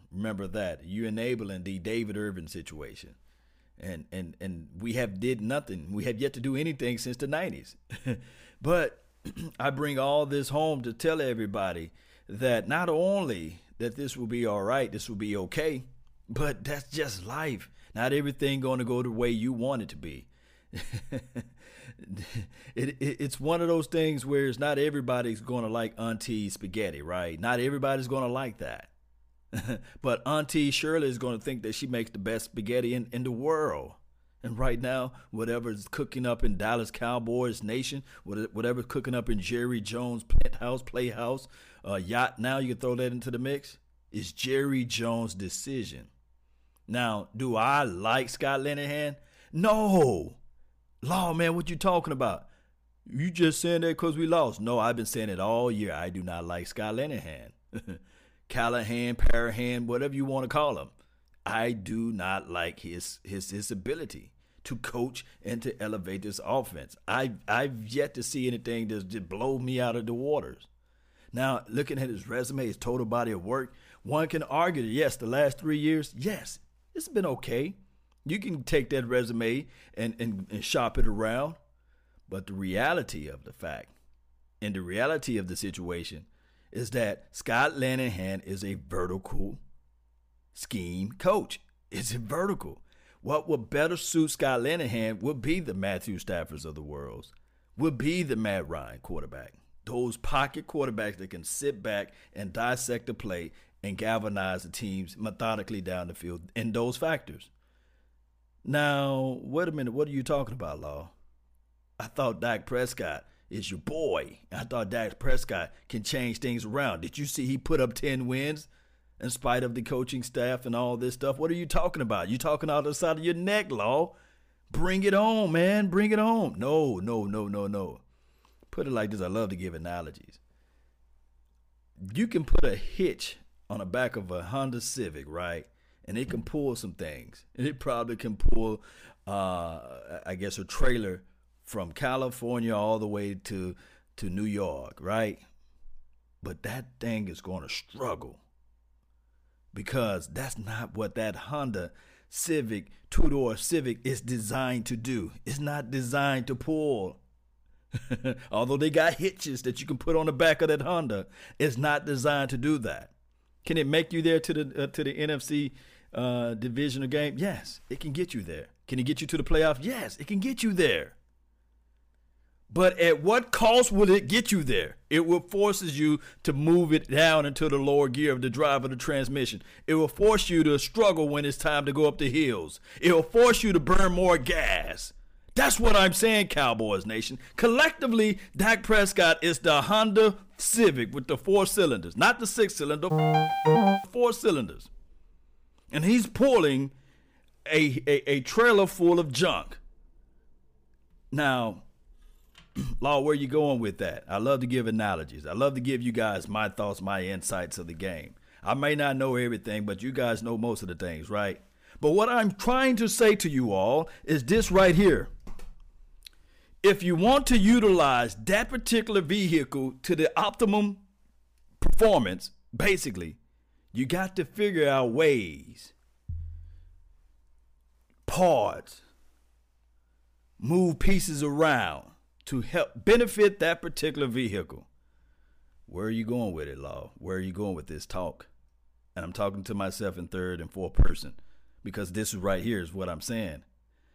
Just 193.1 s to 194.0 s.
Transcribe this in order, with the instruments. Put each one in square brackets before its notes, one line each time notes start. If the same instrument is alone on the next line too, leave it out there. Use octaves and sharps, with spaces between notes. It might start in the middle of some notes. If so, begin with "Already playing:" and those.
Already playing: [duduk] D#3
[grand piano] F5
G5
G5
[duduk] D#3 [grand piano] A#4 A#5
[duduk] A#3 [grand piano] G5
[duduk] G3
[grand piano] G5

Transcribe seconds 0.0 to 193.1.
Remember that. You enabling the David Irving situation." And, and and we have did nothing. We have yet to do anything since the 90s. but I bring all this home to tell everybody that not only that this will be all right, this will be okay, but that's just life. Not everything going to go the way you want it to be. it, it, it's one of those things where it's not everybody's going to like Auntie spaghetti, right? Not everybody's going to like that. but Auntie Shirley is going to think that she makes the best spaghetti in, in the world. And right now, whatever's cooking up in Dallas Cowboys Nation, whatever's cooking up in Jerry Jones Penthouse Playhouse, uh, Yacht, now you can throw that into the mix, is Jerry Jones' decision. Now, do I like Scott Linehan? No. Law, man, what you talking about? You just saying that because we lost. No, I've been saying it all year. I do not like Scott Linehan. Callahan, Parahan, whatever you want to call him. I do not like his his his ability to coach and to elevate this offense. I I've yet to see anything that just blow me out of the waters. Now, looking at his resume, his total body of work, one can argue that yes, the last three years, yes, it's been okay. You can take that resume and, and, and shop it around. But the reality of the fact and the reality of the situation is that Scott Linehan is a vertical scheme coach. It's a vertical. What would better suit Scott Linehan would be the Matthew Staffords of the world, would be the Matt Ryan quarterback. Those pocket quarterbacks that can sit back and dissect the play and galvanize the teams methodically down the field in those factors. Now, wait a minute, what are you talking about, Law? I thought Dak Prescott is your boy. I thought Dak Prescott can change things around. Did you see he put up 10 wins in spite of the coaching staff and all this stuff? What are you talking about? You talking out of the side of your neck, Law. Bring it on, man. Bring it on. No, no, no, no, no. Put it like this. I love to give analogies. You can put a hitch on the back of a Honda Civic, right? And it can pull some things. And it probably can pull, uh, I guess, a trailer from California all the way to to New York, right? But that thing is going to struggle because that's not what that Honda Civic two door Civic is designed to do. It's not designed to pull. Although they got hitches that you can put on the back of that Honda, it's not designed to do that. Can it make you there to the uh, to the NFC uh, divisional game? Yes, it can get you there. Can it get you to the playoff? Yes, it can get you there. But at what cost will it get you there? It will forces you to move it down into the lower gear of the drive of the transmission. It will force you to struggle when it's time to go up the hills. It will force you to burn more gas. That's what I'm saying, Cowboys Nation. Collectively, Dak Prescott is the Honda Civic with the four cylinders, not the six cylinder,